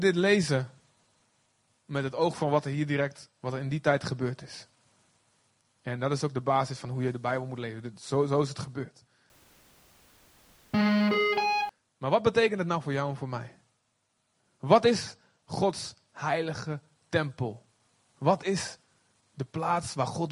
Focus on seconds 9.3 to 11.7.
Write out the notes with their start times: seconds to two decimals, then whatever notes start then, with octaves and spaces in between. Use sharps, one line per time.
10.74 G#3
11.11 G#4
11.38 G#5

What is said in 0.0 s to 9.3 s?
dit lezen met het oog van wat er hier direct, wat er in die tijd gebeurd is. En dat is ook de basis van hoe je de Bijbel moet lezen. Zo, zo is het gebeurd.